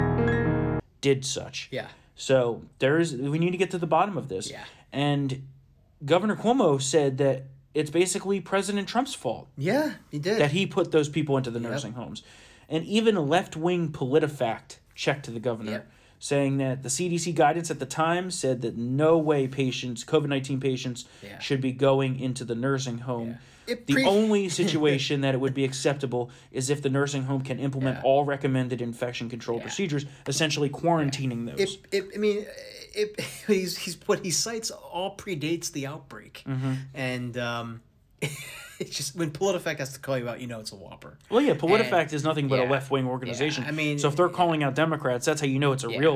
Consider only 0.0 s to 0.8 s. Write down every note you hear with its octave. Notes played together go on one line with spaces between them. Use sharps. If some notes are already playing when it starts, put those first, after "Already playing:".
Already playing: E1 E2 D#3 G#6 A#6
A#3
G#6
A#6
D#3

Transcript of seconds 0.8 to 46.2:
did such. Yeah. So there's we need to get to the bottom of this. Yeah. And Governor Cuomo said that it's basically President Trump's fault Yeah, he did. that he put those people into the nursing homes. And even a left wing PolitiFact checked to the governor. Yep. saying that the CDC guidance at the time said that no way patients, COVID 19 patients, Yeah. should be going into the nursing home. Yeah. It The pre- only situation that it would be acceptable is if the nursing home can implement Yeah. all recommended infection control Yeah. procedures, essentially quarantining those. It, it, I mean, it, he's, he's what he cites all predates the outbreak, Mm-hmm. and um, it's just when PolitiFact has to call you out, you know it's a whopper. well, yeah, PolitiFact and- is nothing but a left wing organization. I mean, so if they're calling out Democrats, that's how you know it's a real